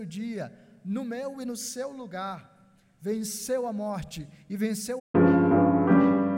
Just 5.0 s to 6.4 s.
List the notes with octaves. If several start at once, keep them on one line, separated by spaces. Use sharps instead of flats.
G2 F3 G#3 C#4
G2 F3 G#3 C#4
G3 C#4 G4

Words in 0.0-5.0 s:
dia, no meu e no seu lugar, venceu a morte e venceu